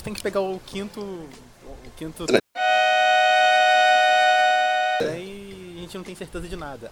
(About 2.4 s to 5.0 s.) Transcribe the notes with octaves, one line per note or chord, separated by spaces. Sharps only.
D#5 F#5